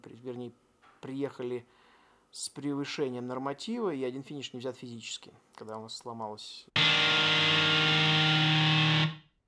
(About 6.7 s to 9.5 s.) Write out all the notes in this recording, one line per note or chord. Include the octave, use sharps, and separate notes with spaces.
D#3 D4